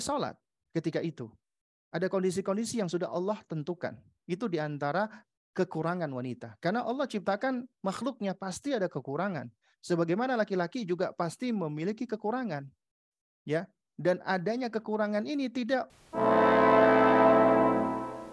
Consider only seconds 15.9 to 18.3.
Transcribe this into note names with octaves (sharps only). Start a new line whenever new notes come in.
B1 A3 C4 E4